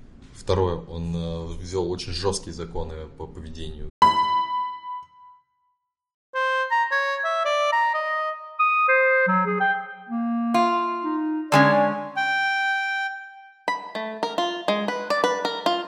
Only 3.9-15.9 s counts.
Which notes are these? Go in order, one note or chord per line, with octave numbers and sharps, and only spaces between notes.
B5
C5
A#5
C#5
E5
D5
A#5
D#5
D#6
C5
F#3
G#4
G5
A#3
F4
D#4
D3 G#3 C#4 D5
G5
B5
A3
A#4
F4
G#3
B4
D5
B4
A#4
F4